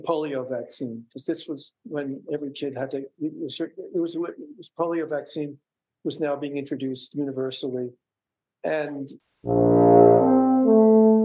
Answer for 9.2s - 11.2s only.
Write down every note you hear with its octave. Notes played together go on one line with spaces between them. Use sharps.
A#1
C4
A3